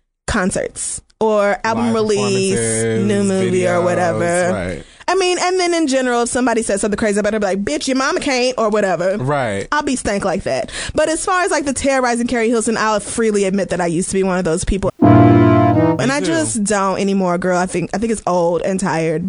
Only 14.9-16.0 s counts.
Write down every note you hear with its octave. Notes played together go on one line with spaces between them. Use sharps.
G2 A#2 E4 F4
E3 D#4